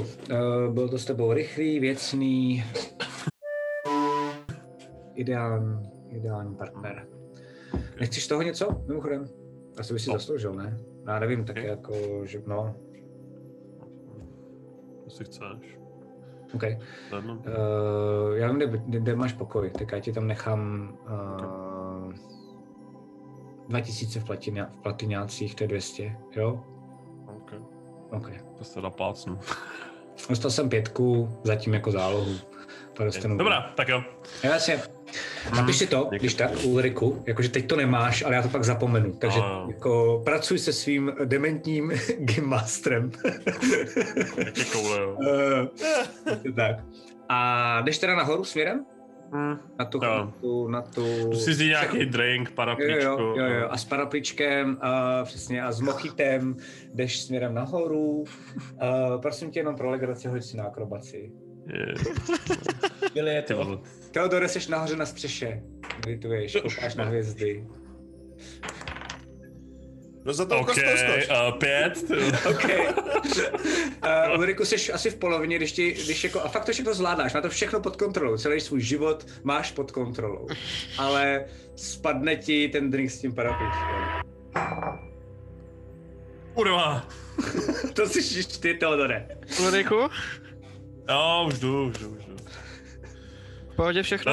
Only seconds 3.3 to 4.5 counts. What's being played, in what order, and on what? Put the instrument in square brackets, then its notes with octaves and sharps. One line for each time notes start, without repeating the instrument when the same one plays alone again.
[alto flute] D5
[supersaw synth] D3 [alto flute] B5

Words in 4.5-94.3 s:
ideální, ideální partner. Nechceš toho něco, mimochodem? Asi by si zasloužil, ne? Já nevím, tak jako, že no, Jestli chceš. OK. Uh, já vím, kde, kde, kde máš pokoj, tak já ti tam nechám uh, 2000 v, platina, v platiňácích, to je 200, jo? OK. OK. To se dá plácnu. Dostal jsem pětku, zatím jako zálohu. To dostanu. Dobrá, tak jo. Jo, Jasně. Napiš si to, když tak, Ulriku, jakože teď to nemáš, ale já to pak zapomenu. Takže Ano. jako pracuj se svým dementním. Jaký koule, jo. Eh, tak. A jdeš teda nahoru směrem? Na tu, Jo. na tu, na tu... Si vzít nějaký drink, parapličku. Jo, jo, jo, jo. A s parapličkem, a přesně, a s mochitem jdeš směrem nahoru. Uh, prosím tě jenom pro legraci, hoď si na akrobaci. Byli je vole. Teodore, jsi nahoře na střeše. Medituješ, koukáš na hvězdy. No za to OK, kost, kost, kost. uh, pět. ty vole. OK. Uh, Ulriku, jsi asi v polovině, když, ti, když jako, a fakt to všechno zvládáš, má to všechno pod kontrolou, celý svůj život máš pod kontrolou, ale spadne ti ten drink s tím parapličkem. Kurva. to jsi ty, Teodore. Ulriku? Jo, už jdu, už jdu, už jdu. V pohodě všechno?